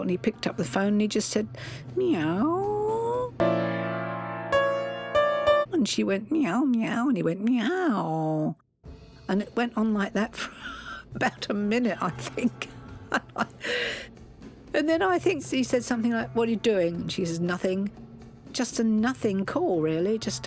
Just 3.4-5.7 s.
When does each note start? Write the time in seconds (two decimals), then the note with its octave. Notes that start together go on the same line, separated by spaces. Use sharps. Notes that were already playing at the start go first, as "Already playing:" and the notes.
Already playing: A#2 F3 C#4 E4 D5
4.52 C#5
5.15 D5
5.47 D5